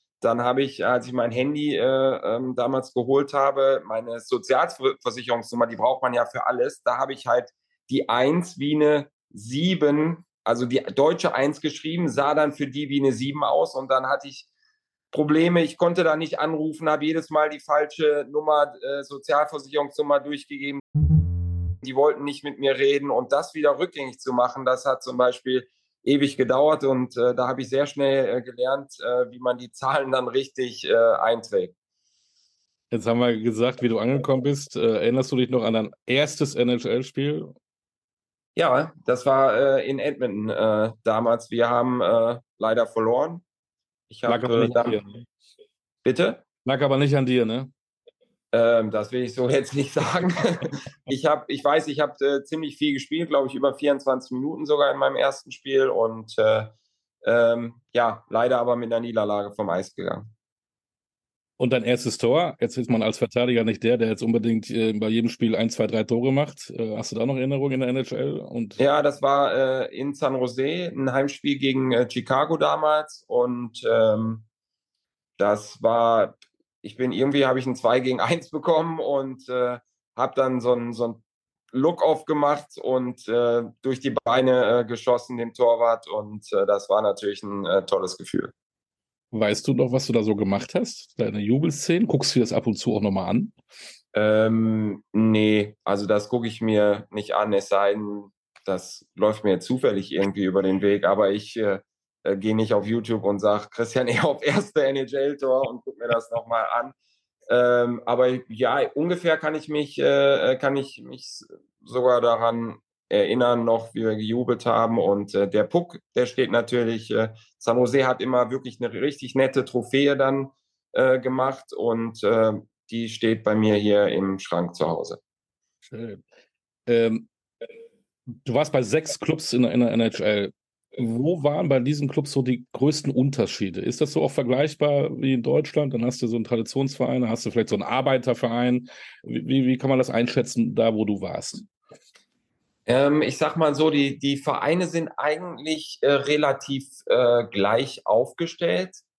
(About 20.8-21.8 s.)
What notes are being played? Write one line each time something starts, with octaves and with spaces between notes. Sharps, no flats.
D3
E2
D#3
F2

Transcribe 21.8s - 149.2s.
die wollten nicht mit mir reden und das wieder rückgängig zu machen, das hat zum Beispiel ewig gedauert und äh, da habe ich sehr schnell äh, gelernt, äh, wie man die Zahlen dann richtig äh, einträgt. Jetzt haben wir gesagt, wie du angekommen bist. Äh, erinnerst du dich noch an dein erstes NHL-Spiel? Ja, das war in Edmonton damals. Wir haben leider verloren. Ich habe bitte. Lag aber nicht an dir, ne? Ähm, das will ich so jetzt nicht sagen. ich habe, ich weiß, ich habe äh, ziemlich viel gespielt, glaube ich, über 24 Minuten sogar in meinem ersten Spiel und äh, ähm, ja, leider aber mit einer Niederlage vom Eis gegangen. Und dein erstes Tor, jetzt ist man als Verteidiger nicht der, der jetzt unbedingt äh, bei jedem Spiel ein, zwei, drei Tore macht. Äh, hast du da noch Erinnerungen in der NHL? Und ja, das war äh, in San Jose, ein Heimspiel gegen äh, Chicago damals und ähm, das war ich bin irgendwie, habe ich ein 2 gegen 1 bekommen und äh, habe dann so ein, so ein Look-off gemacht und äh, durch die Beine äh, geschossen, dem Torwart. Und äh, das war natürlich ein äh, tolles Gefühl. Weißt du noch, was du da so gemacht hast? Deine Jubelszenen? Guckst du dir das ab und zu auch nochmal an? Ähm, nee, also das gucke ich mir nicht an, es sei denn, das läuft mir zufällig irgendwie über den Weg. Aber ich äh, äh, gehe nicht auf YouTube und sage Christian Ehrhoff erste NHL-Tor und guck mir das nochmal an. Ähm, aber ja, ungefähr kann ich mich, äh, kann ich mich sogar daran erinnern noch, wie wir gejubelt haben. Und äh, der Puck, der steht natürlich, äh, San Jose hat immer wirklich eine richtig nette Trophäe dann äh, gemacht und äh, die steht bei mir hier im Schrank zu Hause. Schön. Ähm, du warst bei sechs Clubs in, in der NHL. Wo waren bei diesen Clubs so die größten Unterschiede? Ist das so auch vergleichbar wie in Deutschland? Dann hast du so einen Traditionsverein, dann hast du vielleicht so einen Arbeiterverein. Wie, wie kann man das einschätzen, da wo du warst? Ähm, ich sag mal so, die, die Vereine sind eigentlich äh, relativ äh, gleich aufgestellt.